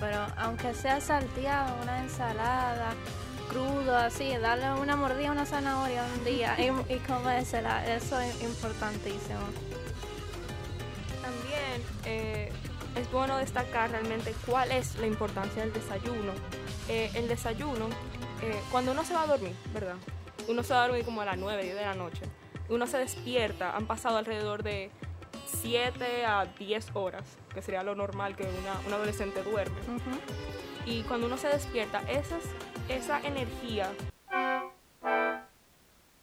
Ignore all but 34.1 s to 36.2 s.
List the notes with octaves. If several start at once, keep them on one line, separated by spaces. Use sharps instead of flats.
C4 F#4 C5 G5
B3 E4 A4 D5 G5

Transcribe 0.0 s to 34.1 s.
pero aunque sea salteado, una ensalada, crudo, así, darle una mordida a una zanahoria un día y, y comérsela, eso es importantísimo. También eh, es bueno destacar realmente cuál es la importancia del desayuno. Eh, el desayuno, eh, cuando uno se va a dormir, ¿verdad? Uno se va a dormir como a las 9, 10 de la noche. Uno se despierta, han pasado alrededor de 7 a 10 horas, que sería lo normal que una, un adolescente duerme. Y cuando uno se despierta, esas esa energía